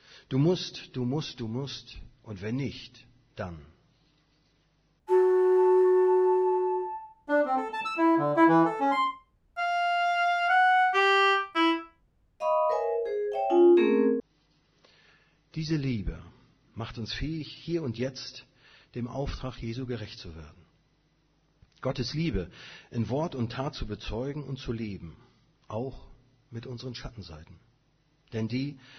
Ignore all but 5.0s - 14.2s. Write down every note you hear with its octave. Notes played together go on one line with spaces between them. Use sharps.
F#4 A5
D4
C4
A4
A5
E6
E4
D3
E4
E3
A4
C#4
C6
F5
F#5
G4
E4
D#5 F5 B5 C#6 D#6
A#4 B4 C#5 E5 G#5
G#4 C5
C#5 E5 G5
C#4 D#4 F4 G#5
A3 A#3 C4 C#4 G#4 A#4